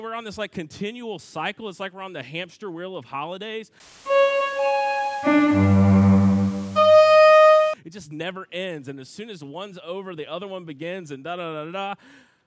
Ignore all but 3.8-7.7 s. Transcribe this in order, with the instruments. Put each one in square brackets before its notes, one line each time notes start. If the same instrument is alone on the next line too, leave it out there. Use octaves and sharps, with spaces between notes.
[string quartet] C#5
G#5
D4
G2
[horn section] D#5